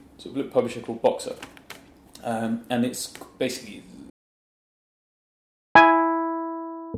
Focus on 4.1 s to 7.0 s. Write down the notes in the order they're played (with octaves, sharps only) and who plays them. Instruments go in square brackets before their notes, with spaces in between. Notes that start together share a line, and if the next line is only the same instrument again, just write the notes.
[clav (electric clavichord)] E4 [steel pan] G#5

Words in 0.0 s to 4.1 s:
sort of publisher called Boxer, um, and it's basically